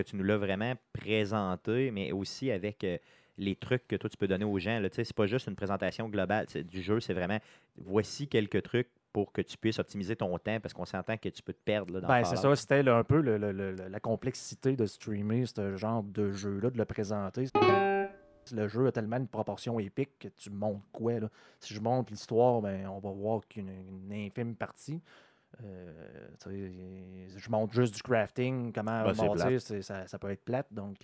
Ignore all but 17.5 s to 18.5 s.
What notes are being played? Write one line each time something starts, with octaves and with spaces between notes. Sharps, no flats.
G#4
F#4
G3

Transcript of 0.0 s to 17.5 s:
tu nous l'as vraiment présenté, mais aussi avec euh, les trucs que toi, tu peux donner aux gens. sais, C'est pas juste une présentation globale du jeu, c'est vraiment voici quelques trucs pour que tu puisses optimiser ton temps parce qu'on s'entend que tu peux te perdre là, dans Ben, c'est ça, c'était là, un peu le- le- le- la complexité de streamer ce genre de jeu-là, de le présenter.